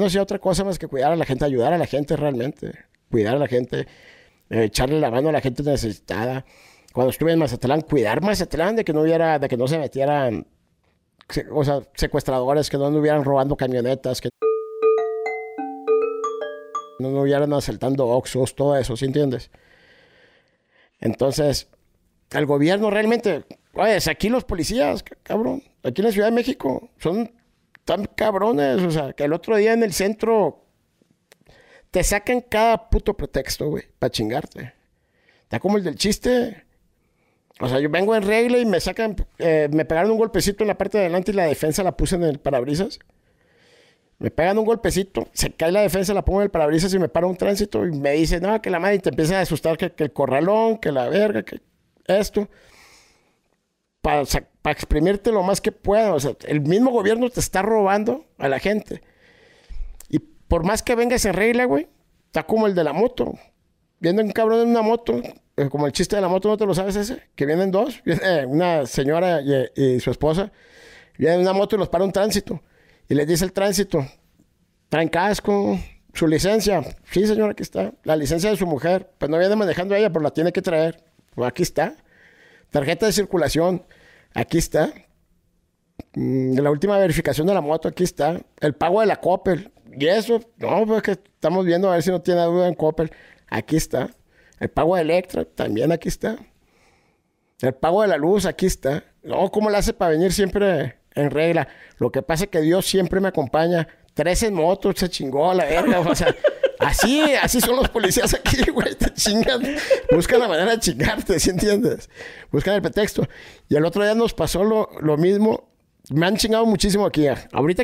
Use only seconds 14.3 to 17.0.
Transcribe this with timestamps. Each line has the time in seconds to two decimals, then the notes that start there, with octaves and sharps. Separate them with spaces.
14.42 A4
14.83 A4
14.98 F5
15.26 F#5
15.58 C#4
15.88 A4
16.02 A#4
16.24 D6
16.41 D5
16.75 D6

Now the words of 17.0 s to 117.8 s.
no anduvieran asaltando oxos, todo eso, ¿sí entiendes? Entonces, el gobierno realmente, oye, aquí los policías, cabrón, aquí en la Ciudad de México, son tan cabrones, o sea, que el otro día en el centro te sacan cada puto pretexto, güey, para chingarte. Está como el del chiste. O sea, yo vengo en regla y me sacan, eh, me pegaron un golpecito en la parte de adelante y la defensa la puse en el parabrisas. Me pegan un golpecito, se cae la defensa, la pongo en el parabrisas y me para un tránsito y me dice, no, que la madre te empieza a asustar, que, el corralón, que la verga, que esto. Para, para exprimirte lo más que pueda. O sea, el mismo gobierno te está robando a la gente. Y por más que vengas en regla, güey, está como el de la moto. Viendo un cabrón en una moto, eh, como el chiste de la moto, ¿no te lo sabes ese? Que vienen dos, viene una señora y, y su esposa, vienen en una moto y los para un tránsito. Y les dice el tránsito, traen casco, su licencia. Sí, señora, aquí está. La licencia de su mujer. Pues no viene manejando ella, pero la tiene que traer. Pues aquí está. Tarjeta de circulación. Aquí está. Mm, la última verificación de la moto, aquí está. El pago de la Coppel. Y eso, no, pues que estamos viendo a ver si no tiene duda en Coppel. Aquí está. El pago de Electra, también aquí está. El pago de la luz, aquí está. No, ¿cómo le hace para venir siempre en regla. Lo que pasa es que Dios siempre me acompaña. Tres en moto, se chingó a la verga. O sea, así, así son los policías aquí, güey. Te chingan. Buscan la manera de chingarte, ¿sí entiendes? Buscan el pretexto. Y el otro día nos pasó lo, lo mismo. Me han chingado muchísimo aquí. Ahorita